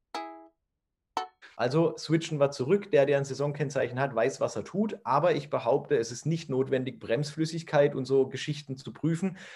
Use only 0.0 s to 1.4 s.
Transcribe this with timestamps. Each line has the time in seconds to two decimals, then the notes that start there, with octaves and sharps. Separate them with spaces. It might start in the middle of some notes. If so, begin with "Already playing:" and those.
0.15 E4 G#4
1.17 F#4 A4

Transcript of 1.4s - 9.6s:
Also switchen wir zurück. Der, der ein Saisonkennzeichen hat, weiß, was er tut. Aber ich behaupte, es ist nicht notwendig, Bremsflüssigkeit und so Geschichten zu prüfen,